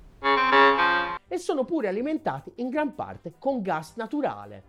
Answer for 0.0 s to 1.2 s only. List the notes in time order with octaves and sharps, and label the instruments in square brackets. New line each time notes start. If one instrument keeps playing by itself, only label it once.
[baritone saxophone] C#3
C4
C#3
F3